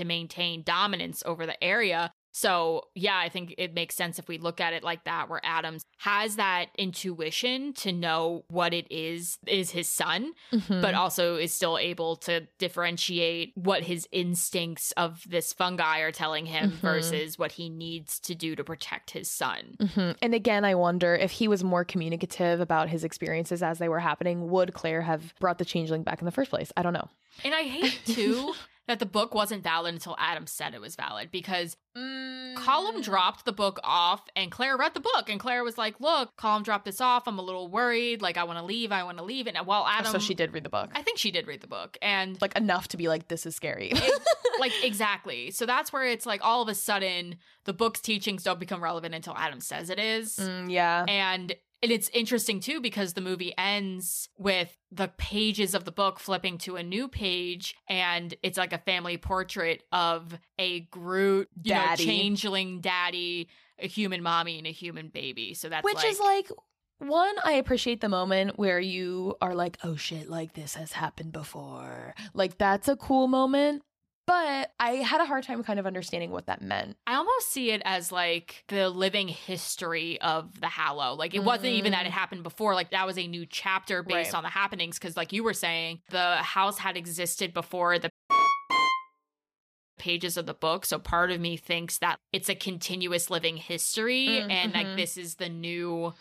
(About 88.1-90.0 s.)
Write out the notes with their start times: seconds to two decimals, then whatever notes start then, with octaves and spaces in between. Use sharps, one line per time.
88.31 C#6
88.71 C6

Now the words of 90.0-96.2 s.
pages of the book. So part of me thinks that it's a continuous living history. Mm, And like this is the new